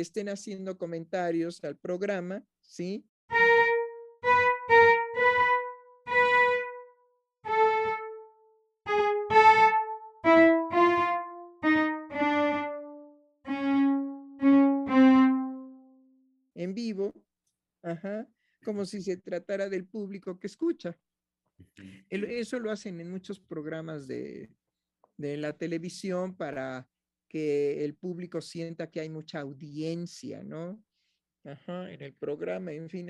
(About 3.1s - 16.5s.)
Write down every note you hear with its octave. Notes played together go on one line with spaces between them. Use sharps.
A#4
B4
A#4
B4
B4
A4
G#4
A4
E4
F4
D#4
D4
C#4
C#4
C4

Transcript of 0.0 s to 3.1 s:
estén haciendo comentarios al programa, ¿sí?